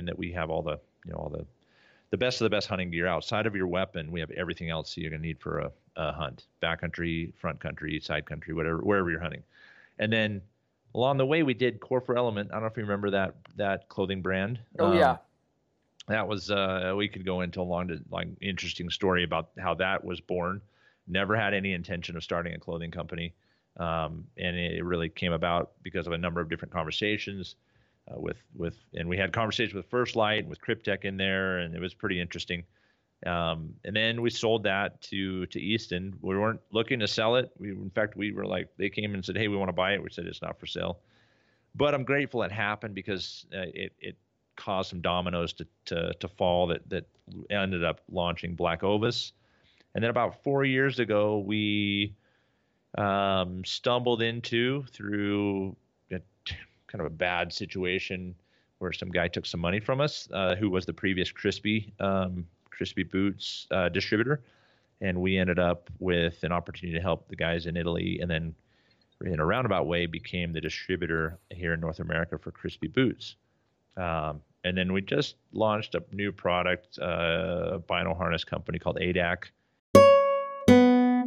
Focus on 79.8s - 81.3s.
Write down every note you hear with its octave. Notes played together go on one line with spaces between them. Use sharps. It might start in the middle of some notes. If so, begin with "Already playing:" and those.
C#5
B3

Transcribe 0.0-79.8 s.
that we have all the you know all the the best of the best hunting gear outside of your weapon. We have everything else you're gonna need for a, a hunt: backcountry, front country, side country, whatever wherever you're hunting. And then along the way, we did Core4Element. I don't know if you remember that that clothing brand. Oh um, yeah. That was uh, we could go into a long, like interesting story about how that was born. Never had any intention of starting a clothing company, um, and it really came about because of a number of different conversations uh, with with, and we had conversations with First Light and with Kryptek in there, and it was pretty interesting. Um, and then we sold that to to Easton. We weren't looking to sell it. We, in fact, we were like, they came and said, "Hey, we want to buy it." We said it's not for sale. But I'm grateful it happened because uh, it it caused some dominoes to to to fall that that ended up launching Black Ovis. And then about four years ago, we um, stumbled into through a, kind of a bad situation where some guy took some money from us, uh, who was the previous Crispi um, Crispi Boots uh, distributor, and we ended up with an opportunity to help the guys in Italy, and then in a roundabout way became the distributor here in North America for Crispi Boots. Um, and then we just launched a new product, uh, a vinyl harness company called ADAC,